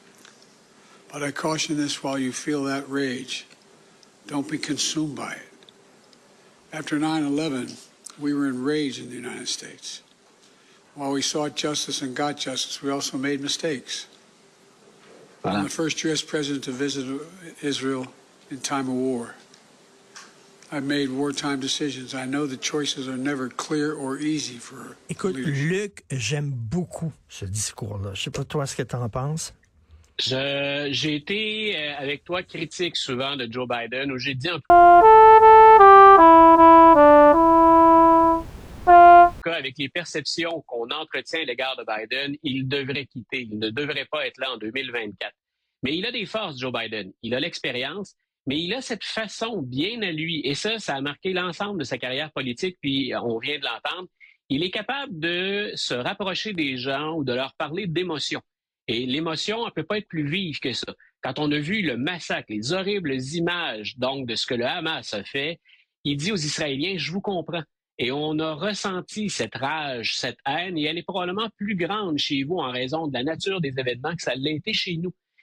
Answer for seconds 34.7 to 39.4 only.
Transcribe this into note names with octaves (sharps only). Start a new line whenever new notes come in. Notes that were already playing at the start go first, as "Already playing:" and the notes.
Already playing: F4
A4
A4
G4
E4
E4
D4
E4
F4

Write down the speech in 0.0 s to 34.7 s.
But I caution this while you feel that rage, don't be consumed by it. After 9 11, we were enraged in the United States. While we sought justice and got justice, we also made mistakes. I'm the ah. first U.S. president to visit Israel in time of war. Écoute, Luc, j'aime beaucoup ce discours-là. Je sais pas toi ce que tu en penses. J'ai été euh, avec toi critique souvent de Joe Biden, où j'ai dit en tout